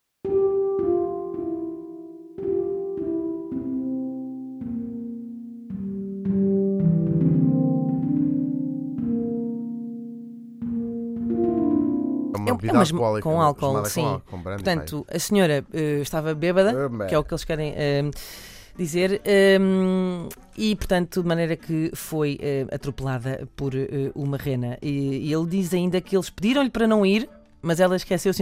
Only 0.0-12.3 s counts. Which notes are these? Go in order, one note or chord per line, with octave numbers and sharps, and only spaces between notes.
G4
F4
E4
G4
F4
E4
C4
A#3
G3
G3
E3
D3
C4
A#3
C4
D4
C4
A#3
A#3
A#3
F4
E4
D4
C4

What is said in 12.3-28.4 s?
uma É- é bebida uma gem- alcoólica. com álcool, sim. Com, álcool, com brandy, Portanto, a senhora eh, estava bêbada, que é o que eles querem eh, dizer, eh, e portanto, de maneira que foi eh, atropelada por eh, uma rena. E, e ele diz ainda que eles pediram-lhe para não ir, mas ela esqueceu-se